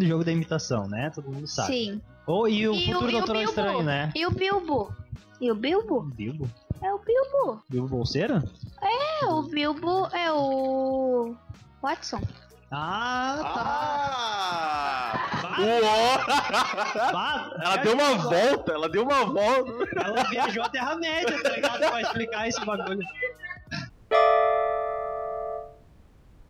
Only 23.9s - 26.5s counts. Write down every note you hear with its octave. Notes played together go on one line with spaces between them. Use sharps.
A4 D5 E5 F5 D6 D#6